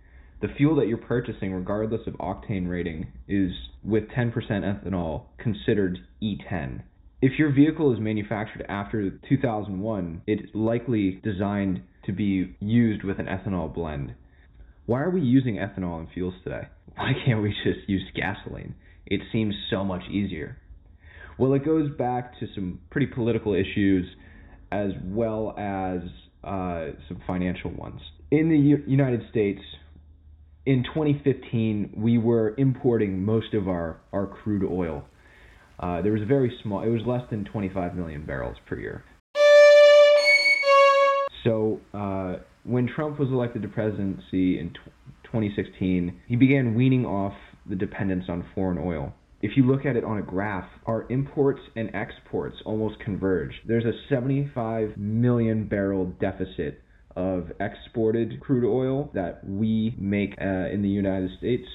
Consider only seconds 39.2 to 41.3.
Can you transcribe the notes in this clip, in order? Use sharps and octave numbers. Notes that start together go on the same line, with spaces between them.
D5
C#7
C#5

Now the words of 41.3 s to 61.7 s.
So uh, when Trump was elected to presidency in 2016, he began weaning off the dependence on foreign oil. If you look at it on a graph, our imports and exports almost converge. There's a 75 million barrel deficit of exported crude oil that we make uh, in the United States.